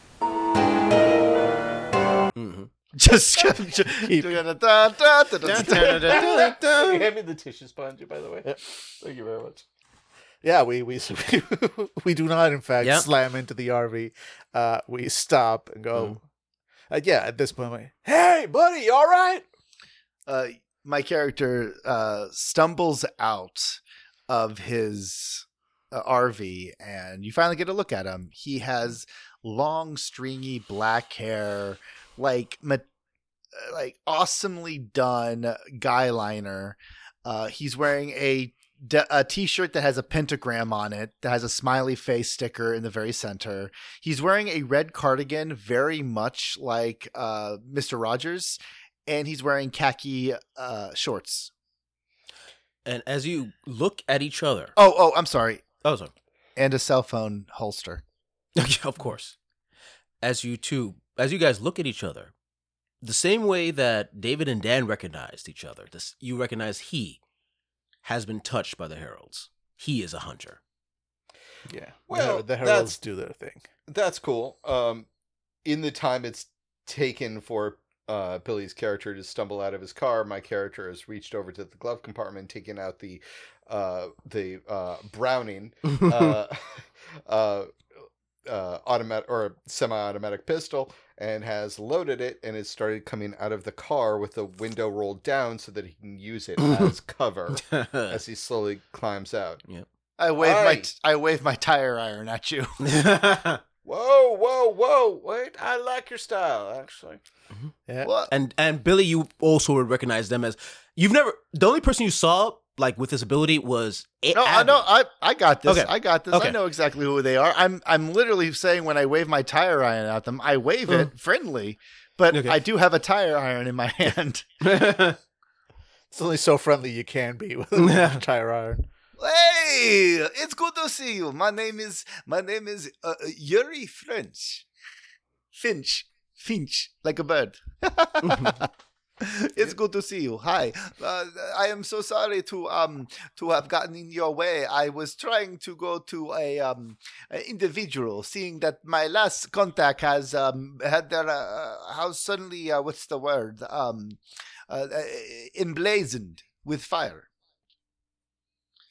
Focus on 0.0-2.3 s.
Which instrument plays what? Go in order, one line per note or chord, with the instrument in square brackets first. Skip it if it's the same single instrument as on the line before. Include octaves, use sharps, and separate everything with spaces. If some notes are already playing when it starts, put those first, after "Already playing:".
[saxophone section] A3 B3 E4 [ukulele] A#5
[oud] G#3 D4 F#4 [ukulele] B4 G5 G#5
[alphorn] A#2 [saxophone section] C#3 F3 E4 [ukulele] A4 E5 [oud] A#4 D#5
[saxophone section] D#3 G3 B4
[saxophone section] D2 C3 F#5 [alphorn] G3 [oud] C4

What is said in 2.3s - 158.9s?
Mm-hmm. Just, just Hand me the tissue sponge, by the way. Thank you very much. Yeah, we we we do not in fact Yep. slam into the RV. Uh, we stop and go. Uh, yeah, at this point, I'm like, hey, buddy, you all right? uh, my character uh, stumbles out of his uh, RV, and you finally get a look at him. He has long, stringy black hair, like ma- like awesomely done guy liner. Uh, he's wearing a a t-shirt that has a pentagram on it that has a smiley face sticker in the very center. He's wearing a red cardigan, very much like uh, Mr. Rogers, and he's wearing khaki uh, shorts. And as you look at each other, Oh, oh, I'm sorry, oh, sorry. and a cell phone holster. of course. As you two, as you guys look at each other, the same way that David and Dan recognized each other, this you recognize he has been touched by the heralds. He is a hunter. Yeah. Well, the, the heralds do their thing. That's cool. Um, in the time it's taken for uh, Billy's character to stumble out of his car, my character has reached over to the glove compartment, taken out the uh, the uh, Browning uh, automatic or semi-automatic pistol, and has loaded it and has started coming out of the car with the window rolled down so that he can use it as cover as he slowly climbs out. Yep. I wave my Aye. t- I wave my tire iron at you. Whoa, whoa, whoa! Wait, I like your style, actually. Yeah. What? and and Billy, you also would recognize them as you've never. The only person you saw like with this ability was No, I know. I I got this. Okay. I got this. I know exactly who they are. I'm I'm literally saying when I wave my tire iron at them, I wave it friendly, but Okay. I do have a tire iron in my hand. It's only so friendly you can be with a tire iron. Hey, it's good to see you. My name is my name is uh, uh, Yuri French. Finch, Finch, like a bird. it's good to see you. Hi. Uh, I am so sorry to um to have gotten in your way. I was trying to go to a um a individual, seeing that my last contact has um had their uh, house suddenly uh, what's the word um uh, uh, emblazoned with fire.